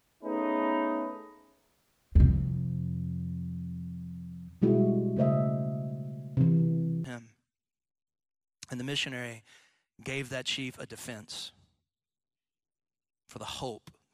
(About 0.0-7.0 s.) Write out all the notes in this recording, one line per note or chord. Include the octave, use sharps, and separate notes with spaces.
A3 B3 C#4 D#4 G#4 B4
F2 C3
B2 G3 G#3 E4 F#4
C#3 A3 C5 D#5 E5
C3 E3